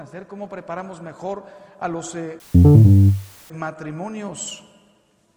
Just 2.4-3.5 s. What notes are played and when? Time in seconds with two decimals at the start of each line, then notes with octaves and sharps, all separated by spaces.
2.54 F2
2.65 D3
2.75 A2
2.85 G2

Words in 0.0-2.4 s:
hacer, cómo preparamos mejor a los eh,